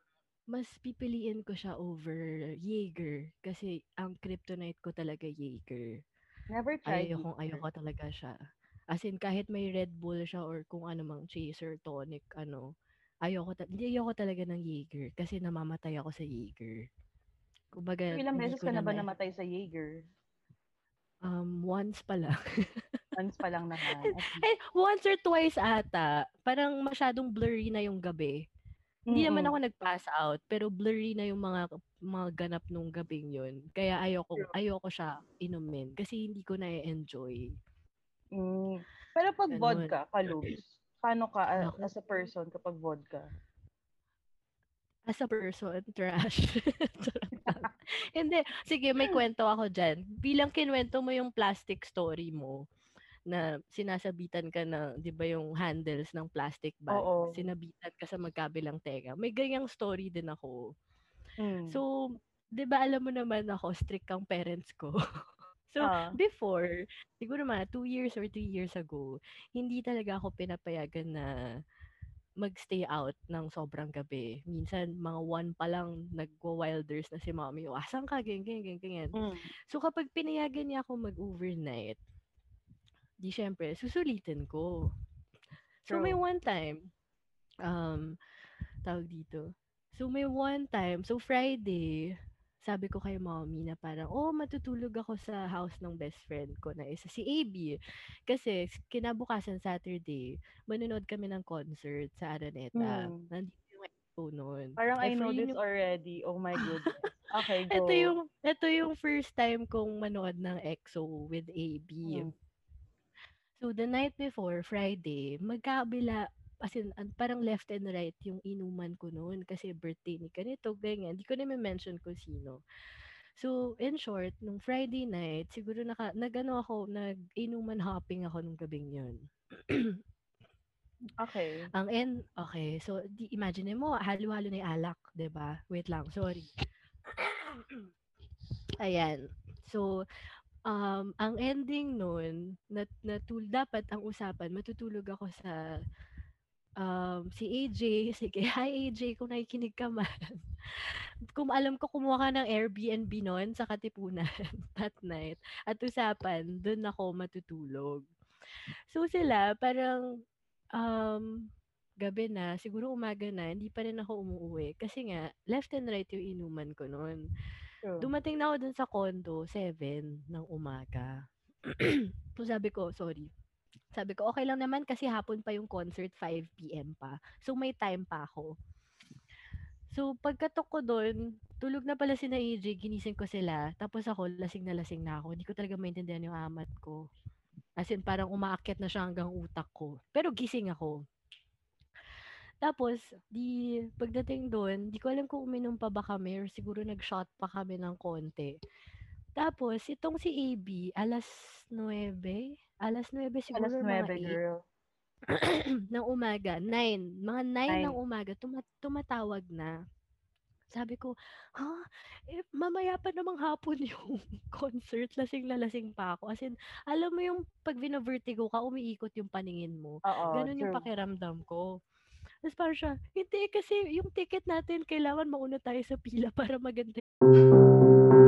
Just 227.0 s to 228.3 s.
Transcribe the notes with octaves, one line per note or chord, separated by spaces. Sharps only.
C3
C2
C3
C3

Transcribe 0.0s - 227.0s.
Mas pipiliin ko siya over Jaeger kasi ang kryptonite ko talaga Jaeger. Never tried Ayokong Jaeger. ayoko talaga siya. As in kahit may Red Bull siya or kung ano mang chaser, tonic, ano, ayoko ta hindi ayoko talaga ng Jaeger kasi namamatay ako sa Jaeger. Kumbaga, ilang beses ka na ba ma- namatay sa Jaeger? Um, once pa lang. Once pa lang naman. Eh, once or twice ata. Parang masyadong blurry na yung gabi. Hindi naman ako nag-pass out, pero blurry na yung mga mga ganap nung gabing yun. Kaya ayoko ayoko siya inumin kasi hindi ko na-enjoy. Mm. Pero pag Ganun. vodka, palubs, paano ka uh, as a person kapag vodka? As a person, trash. Hindi. Sige, may kwento ako dyan. Bilang kinwento mo yung plastic story mo, na sinasabitan ka na, di ba yung handles ng plastic bag, Oo. sinabitan ka sa magkabilang tenga. May ganyang story din ako. Mm. So, di ba alam mo naman ako, strict ang parents ko. so, Ah. before, siguro mga two years or three years ago, hindi talaga ako pinapayagan na magstay out ng sobrang gabi. Minsan, mga one pa lang, nagwa-wilders na si mommy. O, asan ka? Ganyan, ganyan, ganyan. Mm. So, kapag pinayagan niya ako mag-overnight, di syempre, susulitin ko. So, may True. one time, um, tawag dito. So, may one time, so Friday, sabi ko kay mommy na parang, oh, matutulog ako sa house ng best friend ko na isa si AB. Kasi, kinabukasan Saturday, manonood kami ng concert sa Araneta. Mm. Nandito yung expo noon. Parang I know this yung- already. Oh my goodness. Okay, go. Ito yung, ito yung first time kong manood ng EXO with AB. Mm. So, the night before, Friday, magkabila, as in, an- parang left and right yung inuman ko noon kasi birthday ni ganito, ganyan. Hindi ko na mention kung sino. So, in short, nung Friday night, siguro naka, nagano ako, nag-inuman hopping ako nung gabing yun. Okay. Ang en, okay, so, di, imagine mo, halo-halo na yung alak, ba Wait lang, sorry. Ayan. So, um, ang ending nun, na, natul, dapat ang usapan, matutulog ako sa um, si AJ. Sige, hi AJ, kung nakikinig ka man. kung alam ko, kumuha ka ng Airbnb noon sa Katipunan that night. At usapan, doon ako matutulog. So sila, parang um, gabi na, siguro umaga na, hindi pa rin ako umuwi. Kasi nga, left and right yung inuman ko noon. True. Dumating na ako dun sa condo, 7 ng umaga. so sabi ko, sorry. Sabi ko, okay lang naman kasi hapon pa yung concert, 5 p.m. pa. So may time pa ako. So pagkatok ko doon, tulog na pala si na AJ, ginising ko sila. Tapos ako, lasing na lasing na ako. Hindi ko talaga maintindihan yung amat ko. As in, parang umaakyat na siya hanggang utak ko. Pero gising ako. Tapos, di, pagdating doon, di ko alam kung uminom pa ba kami or siguro nag-shot pa kami ng konti. Tapos, itong si AB, alas 9, alas 9 siguro Alas mga 9, girl. ng umaga, 9, mga 9 ng umaga, tuma- tumatawag na. Sabi ko, ha? Eh, mamaya pa namang hapon yung concert, lasing na lasing pa ako. As in, alam mo yung pag vino-vertigo ka, umiikot yung paningin mo. Oo, Ganun yung true. pakiramdam ko. Tapos parang siya, hindi kasi yung ticket natin, kailangan mauna tayo sa pila para maganda